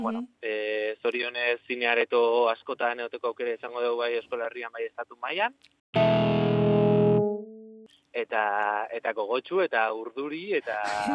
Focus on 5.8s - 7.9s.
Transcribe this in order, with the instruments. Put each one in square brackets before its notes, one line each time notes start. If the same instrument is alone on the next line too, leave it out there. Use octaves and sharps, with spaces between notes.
[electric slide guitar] B2 E3 [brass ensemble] G#3 [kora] A3